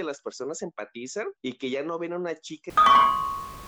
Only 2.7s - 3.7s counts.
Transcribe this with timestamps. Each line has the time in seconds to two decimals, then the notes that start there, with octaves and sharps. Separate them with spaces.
2.77 D#6
2.86 C#6
2.95 C6